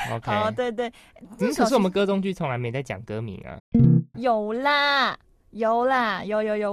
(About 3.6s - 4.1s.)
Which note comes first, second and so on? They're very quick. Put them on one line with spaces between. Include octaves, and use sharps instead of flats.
A#3 C3 E3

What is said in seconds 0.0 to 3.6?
，OK。好， 对对。嗯，可是我们歌中剧从来没在讲歌名啊。